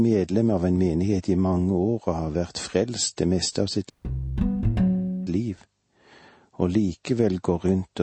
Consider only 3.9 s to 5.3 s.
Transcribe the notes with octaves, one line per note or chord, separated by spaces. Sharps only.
C2
G3 B3
A2 A#3
F#3 C4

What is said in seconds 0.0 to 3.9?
medlem av en menighet i mange år og har vært frelst det meste av sitt